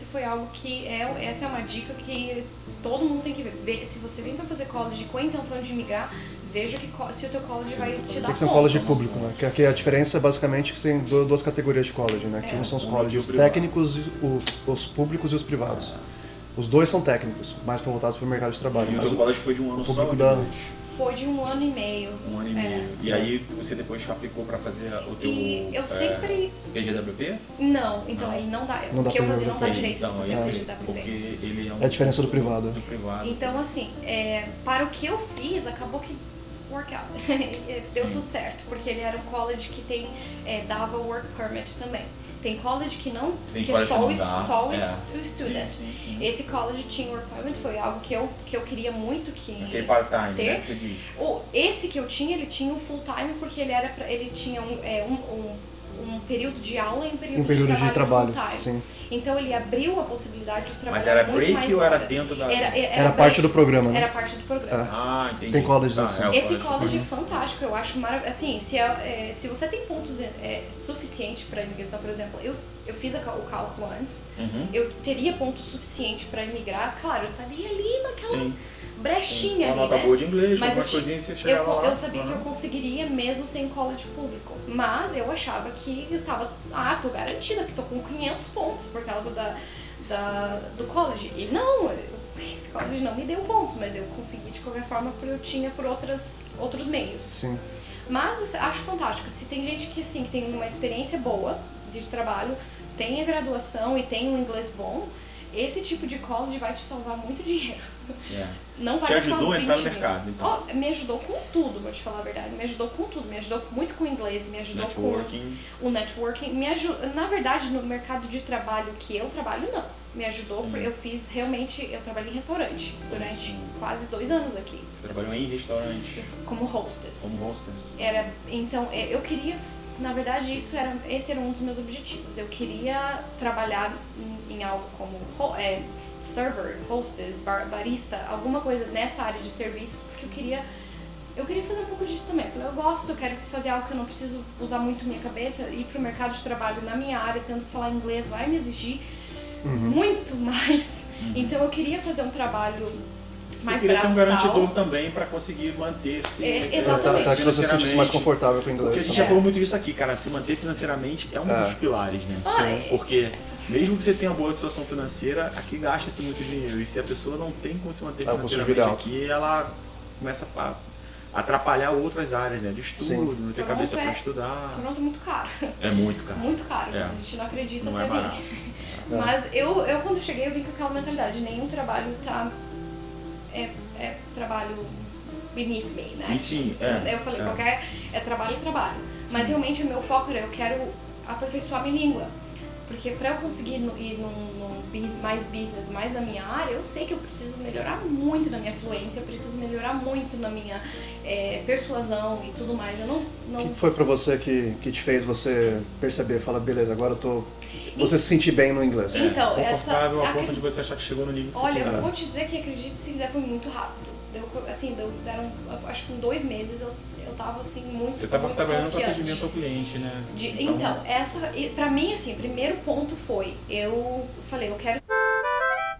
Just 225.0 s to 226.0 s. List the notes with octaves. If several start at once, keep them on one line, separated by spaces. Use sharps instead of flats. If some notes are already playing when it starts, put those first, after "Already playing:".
A4 C5
B4 D5
C5 E5
F#5
E5 G5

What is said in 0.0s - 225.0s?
foi algo que é, essa é uma dica que todo mundo tem que ver. Ver- Se você vem para fazer college com a intenção de migrar, veja que se o teu college Sim, vai te dar Tem que ser um college público, né? Que aqui a diferença é basicamente que tem du- duas categorias de college, né? Que É. um são os colleges técnicos, o- os públicos e os privados. Os dois são técnicos, mais para voltados para o mercado de trabalho. E o Mas teu o- college foi de um ano só? de da-? Foi de um ano e meio. Um ano e É. meio. E aí você depois aplicou pra fazer o teu E eu é, sempre. PGWP? Não, então Não. aí não dá. Não o dá que eu fazia não dá direito de Então, fazer esse- o PGWP. porque ele é um É a diferença do privado. Do privado. Então, assim, é, para o que eu fiz, acabou que work out. Deu Sim. tudo certo, porque ele era um college que tem, é, dava work permit também. Tem college que não, Tem que é só, que o, só é. o student. Sim, sim, sim. Esse college tinha work permit, foi algo que eu, que eu queria muito que... Aquele part-time, ter. né? O, esse que eu tinha, ele tinha um full time porque ele era pra, ele tinha um, é, um, um, um período de aula e um período, Um período de trabalho, full time. sim. Então ele abriu a possibilidade de trabalhar Mas era muito break mais ou era horas. dentro da. Era, era, Era parte do programa, né? Era parte do programa. Ah, entendi. Tem colleges Tá, assim. é Esse college. college é fantástico, eu acho maravilhoso. Assim, se, é, é, se você tem pontos é, suficientes para imigração, por exemplo, eu, eu fiz a o cálculo antes, Uhum. eu teria ponto suficiente para imigrar, claro, eu estaria ali naquela Sim. brechinha Uma ali, nota né? boa de inglês, Mas eu, algumas ti- coisinhas você eu, chegava co- lá. eu sabia que eu Uhum. conseguiria mesmo sem college público. Mas eu achava que eu tava. Ah, tô garantida que tô com 500 pontos por causa da, da, do college. E não, esse college não me deu pontos, mas eu consegui de qualquer forma porque eu tinha por outras, outros meios. Sim. Mas eu acho fantástico. Se tem gente que assim, que tem uma experiência boa de trabalho, tem a graduação e tem um inglês bom, esse tipo de college vai te salvar muito dinheiro. É. Não vai Te ajudou a entrar no 20 mil. mercado, então. Ó, me ajudou com tudo, vou te falar a verdade. Me ajudou com tudo. Me ajudou muito com o inglês, me ajudou Networking. com o networking. Me aju... Na verdade, no mercado de trabalho que eu trabalho, não. Me ajudou, porque eu fiz realmente. Eu trabalhei em restaurante durante quase dois anos aqui, Você trabalhou em restaurante. como hostess. Como hostess. Era, então, é, eu queria, na verdade, isso era, esse era um dos meus objetivos. Eu queria trabalhar em, em algo como é, server, hostess, bar, barista, alguma coisa nessa área de serviços, porque eu queria, eu queria fazer um pouco disso também. Eu falei, eu gosto, eu quero fazer algo que eu não preciso usar muito minha cabeça, ir para o mercado de trabalho na minha área, tendo que falar inglês, vai me exigir muito mais. Então, eu queria fazer um trabalho Você mais queria ter um braçal. garantidor também para conseguir manter-se. É, eh, exatamente. Tá, tá que você se sentisse mais confortável com o inglês. Porque a gente também. já falou muito disso aqui, cara. Se manter financeiramente é um É. dos pilares, né? Ah, é. Porque mesmo que você tenha uma boa situação financeira, aqui gasta-se muito dinheiro. E se a pessoa não tem como se manter É, vida é financeiramente aqui, ela começa a atrapalhar outras áreas, né? De estudo, Sim. não ter Toronto cabeça é- para estudar. Toronto é muito caro. É muito caro. Muito caro. É. A gente não acredita Não até é barato. Mas eu, eu, quando cheguei, eu vim com aquela mentalidade. Nenhum trabalho tá... É, é trabalho beneath me, né? E sim, é. eu falei, é. qualquer... É trabalho, é trabalho. Mas realmente o meu foco era, eu quero aperfeiçoar minha língua. Porque pra eu conseguir ir num, num mais business, mais na minha área, eu sei que eu preciso melhorar muito na minha fluência, eu preciso melhorar muito na minha é, persuasão e tudo mais. Eu não... O não que foi pra você que, que te fez você perceber, fala, beleza, agora eu tô. Você se sentir bem no inglês? É, Então, confortável essa- a ponto acre- de você achar que chegou no nível Olha, eu vou te dizer que acredite se quiser foi muito rápido. Deu, assim, deu, deram, acho que em dois meses eu, eu tava assim muito, Você estava trabalhando com atendimento ao cliente, né? De- então, essa, e pra mim, assim, o primeiro ponto foi, eu falei, eu quero